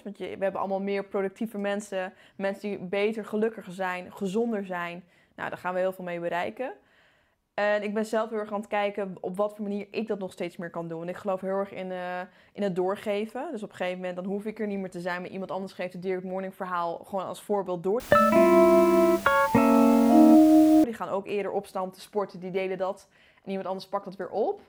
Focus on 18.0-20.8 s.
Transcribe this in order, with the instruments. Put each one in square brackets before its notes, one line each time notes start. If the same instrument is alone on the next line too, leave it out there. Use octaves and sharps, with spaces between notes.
[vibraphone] G#3 A3 D#5 [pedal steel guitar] D5 E6
[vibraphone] G3 C4 E5 [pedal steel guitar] E4 F4
[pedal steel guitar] C#5 C#6 F6 [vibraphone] A5
[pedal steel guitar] A#3 C#4 E5
[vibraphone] D#4 D#5 F5